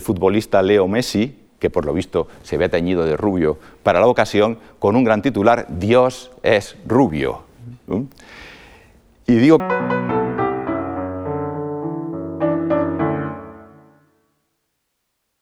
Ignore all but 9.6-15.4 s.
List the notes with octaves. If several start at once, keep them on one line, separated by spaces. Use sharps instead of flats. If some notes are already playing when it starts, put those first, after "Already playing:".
Already playing: F#3
B4
B2
B4
C2 A4
C2 G4
F#2 E4
F#2
D3
D3
E3
F#2
E3 D4
F#2 D4
D2 E4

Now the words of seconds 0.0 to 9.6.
futbolista Leo Messi, que por lo visto se ve teñido de rubio para la ocasión, con un gran titular, Dios es rubio. Y digo